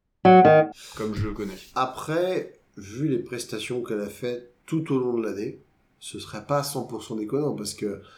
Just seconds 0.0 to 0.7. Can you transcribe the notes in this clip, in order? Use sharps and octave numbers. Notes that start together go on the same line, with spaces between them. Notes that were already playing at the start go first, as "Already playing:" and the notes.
F#3
D#3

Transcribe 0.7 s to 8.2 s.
comme je le connais. Après, vu les prestations qu'elle a faites tout au long de l'année, ce serait pas 100% déconnant parce que